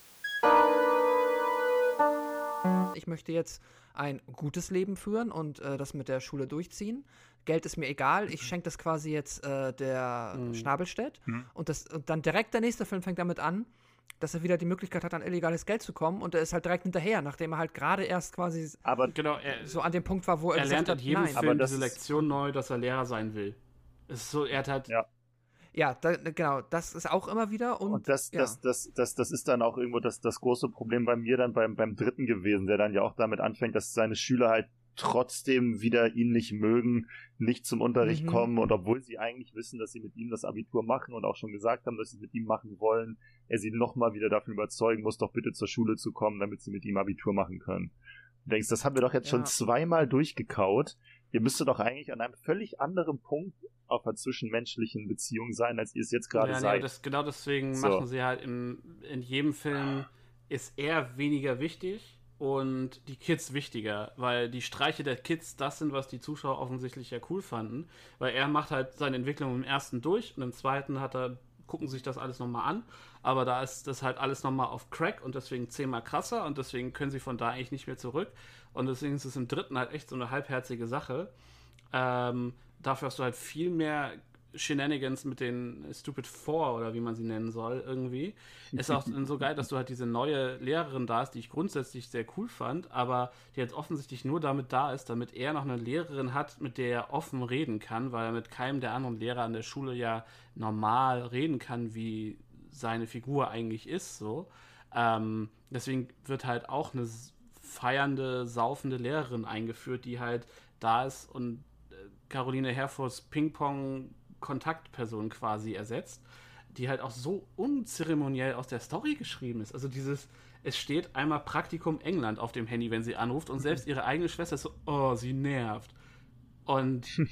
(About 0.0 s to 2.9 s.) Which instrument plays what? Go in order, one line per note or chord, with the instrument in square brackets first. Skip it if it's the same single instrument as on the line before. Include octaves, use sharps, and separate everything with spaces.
[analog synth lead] G#6
[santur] A#3 D4 D#4 [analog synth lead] B4
[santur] D4
[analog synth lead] F#3